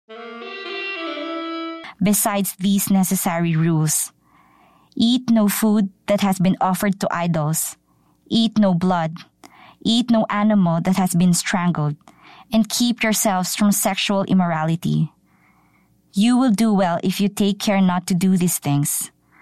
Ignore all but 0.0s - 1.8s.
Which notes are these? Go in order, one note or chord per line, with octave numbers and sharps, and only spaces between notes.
A3
A#3
G4
F4
G4
E4
D4
E4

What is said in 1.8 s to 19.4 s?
besides these necessary rules. Eat no food that has been offered to idols. Eat no blood. Eat no animal that has been strangled. And keep yourselves from sexual immorality. You will do well if you take care not to do these things.